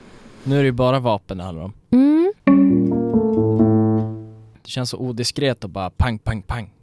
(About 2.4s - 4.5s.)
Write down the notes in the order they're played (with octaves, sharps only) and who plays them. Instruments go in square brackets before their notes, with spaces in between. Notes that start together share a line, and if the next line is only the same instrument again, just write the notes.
[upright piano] G3 [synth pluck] C#4
[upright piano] A#2
A#3
A3
A2
A2